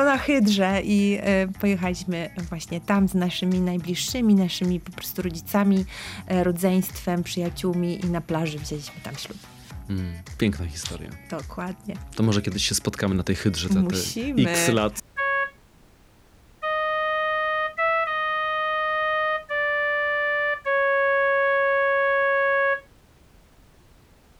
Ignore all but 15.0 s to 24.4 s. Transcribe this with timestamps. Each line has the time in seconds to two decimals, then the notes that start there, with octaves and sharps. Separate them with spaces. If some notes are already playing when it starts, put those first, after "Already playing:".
15.17 C#5
16.62 D#5
17.77 E5
18.06 D#5
19.50 D5
20.65 C#5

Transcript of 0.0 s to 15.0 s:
na hydrze. I y, pojechaliśmy właśnie tam z naszymi najbliższymi, naszymi po prostu rodzicami, e, rodzeństwem, przyjaciółmi i na plaży wzięliśmy tam ślub. Mm, piękna historia. Dokładnie. To może kiedyś się spotkamy na tej hydrze za te x lat,